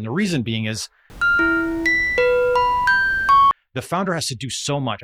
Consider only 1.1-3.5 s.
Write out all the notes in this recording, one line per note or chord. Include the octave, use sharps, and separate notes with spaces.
F6
E4
B6
B4
B5
G6
C#6